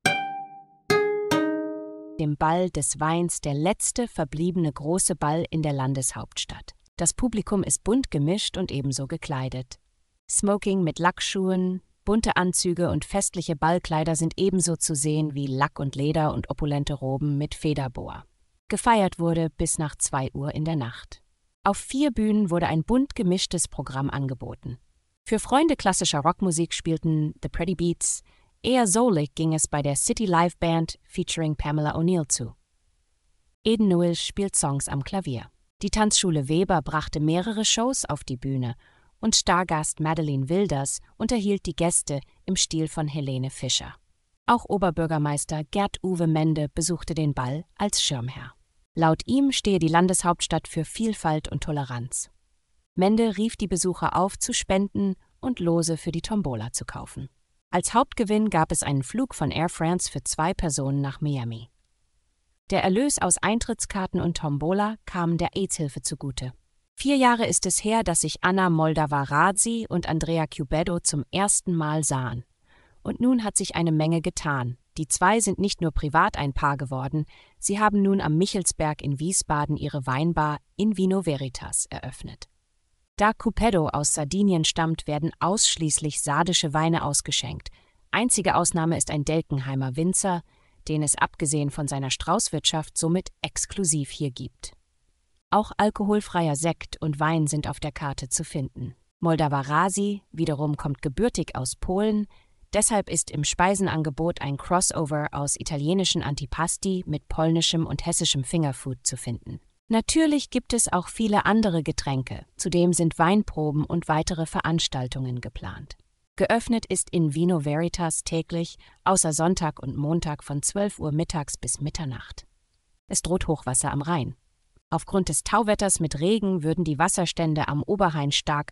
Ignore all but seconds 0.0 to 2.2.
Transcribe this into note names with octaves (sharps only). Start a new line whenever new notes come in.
G5
G#4
D#4